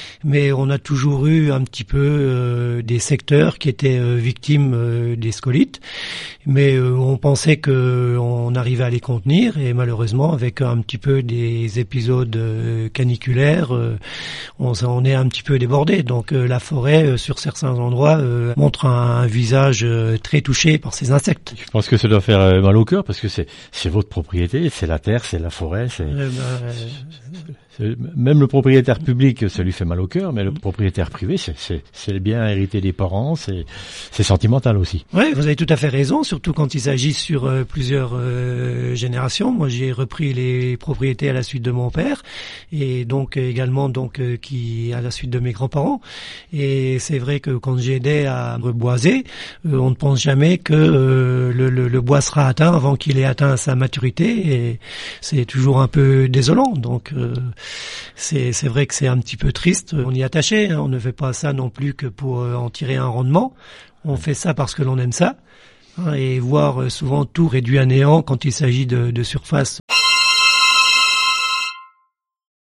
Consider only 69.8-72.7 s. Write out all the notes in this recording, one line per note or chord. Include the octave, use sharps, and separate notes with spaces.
C6 E6 F6